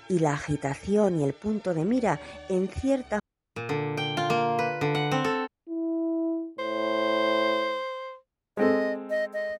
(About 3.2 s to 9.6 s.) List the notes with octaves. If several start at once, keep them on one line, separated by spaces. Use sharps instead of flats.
A#2
D3
G5
F4
A#3
B4
D3
F#5
C4
A4
E4
A2 C5
G#3 C4 A4 D#5
D#5
D#5